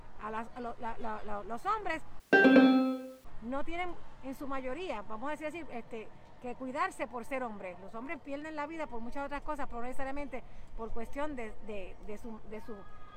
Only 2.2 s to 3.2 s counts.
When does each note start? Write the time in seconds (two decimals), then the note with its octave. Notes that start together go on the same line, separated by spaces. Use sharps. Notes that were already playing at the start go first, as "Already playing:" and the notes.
2.33 G4
2.44 C4
2.56 C4